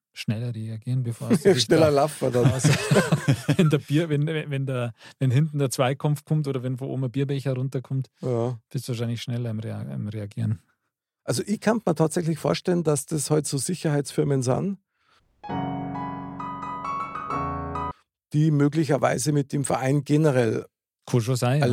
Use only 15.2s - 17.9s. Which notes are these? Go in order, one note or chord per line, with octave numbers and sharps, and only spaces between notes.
G#5
G#1 F#2 C#3 E3 F#5 A#5
G#5 B5
B5 D#6
B5 D#6
C#6 E6
C#6 E6
D#6 F#6
E2 C#3 G#3 C#6 E6
B5 D#6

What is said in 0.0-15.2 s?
schneller reagieren, bevor es Schneller laufen dann. Also, wenn, der Bier, wenn, wenn, der, wenn hinten der Zweikampf kommt oder wenn von oben ein Bierbecher runterkommt, Ja. bist du wahrscheinlich schneller im, Rea im Reagieren. Also ich kann mir tatsächlich vorstellen, dass das heute so Sicherheitsfirmen sind,